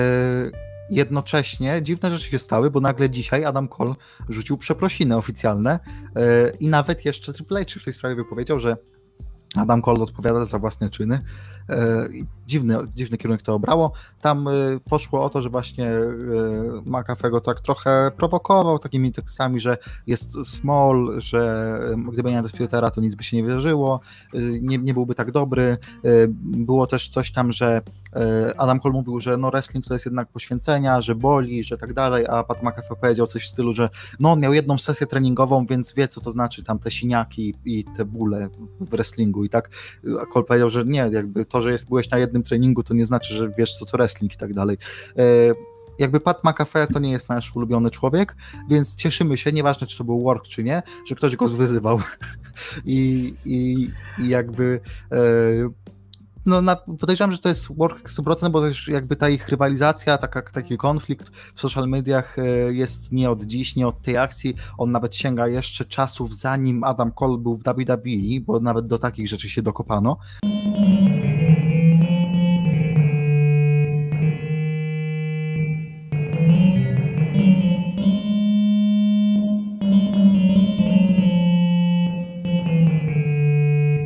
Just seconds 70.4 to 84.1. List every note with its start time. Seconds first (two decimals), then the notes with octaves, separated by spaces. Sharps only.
70.43 G#3
70.75 G3
70.83 F#3
70.92 G3
71.07 D3
71.23 C#3
71.28 D3
71.39 E3
71.48 D#3
71.70 E3
72.01 F3
72.34 F3
72.65 D#3
72.73 D3
72.80 D#3
72.96 D3
74.12 D3
74.22 D#3
76.12 D3
76.33 E3
76.49 F3
76.55 F#3
76.76 C3
76.97 D3
77.18 D#3
77.34 G3
77.39 F#3
77.61 F3
77.98 G3
78.02 G#3
79.81 G3
79.92 G#3
80.13 G3
80.34 F#3
80.49 G3
80.56 G#3
80.79 F3
80.87 F#3
81.09 F#3
81.18 F3
82.45 F3
82.66 E3
82.87 D#3
83.08 D3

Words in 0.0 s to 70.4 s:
E, Jednocześnie dziwne rzeczy się stały, bo nagle dzisiaj Adam Cole rzucił przeprosiny oficjalne e, i nawet jeszcze Triple H w tej sprawie wypowiedział, że Adam Cole odpowiada za własne czyny. Dziwny, dziwny kierunek to obrało. Tam e, poszło o to, że właśnie e, McAfee tak trochę prowokował takimi tekstami, że jest small, że e, gdyby nie Disputera, to nic by się nie wydarzyło, e, nie, nie byłby tak dobry. E, Było też coś tam, że e, Adam Cole mówił, że no wrestling to jest jednak poświęcenia, że boli, że tak dalej, a Pat McAfee powiedział coś w stylu, że no on miał jedną sesję treningową, więc wie co to znaczy tam te siniaki i te bóle w wrestlingu i tak a Cole powiedział, że nie, jakby to, że jest, byłeś na jednym treningu to nie znaczy, że wiesz co to wrestling i tak dalej. E, jakby Pat McAfee to nie jest nasz ulubiony człowiek, więc cieszymy się, nieważne czy to był work czy nie, że ktoś go zwyzywał i, i, i jakby e, no na, podejrzewam, że to jest work 100%, bo też jakby ta ich rywalizacja, taka, taki konflikt w social mediach e, jest nie od dziś, nie od tej akcji, on nawet sięga jeszcze czasów zanim Adam Cole był w WWE, bo nawet do takich rzeczy się dokopano,